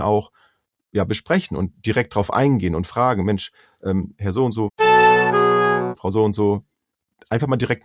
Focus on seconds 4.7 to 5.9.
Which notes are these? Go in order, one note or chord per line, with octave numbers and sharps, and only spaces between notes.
B2 F#3 A4 A5
G#4 G#5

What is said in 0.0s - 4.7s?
auch ja besprechen und direkt drauf eingehen und fragen, Mensch, ähm, Herr so und so,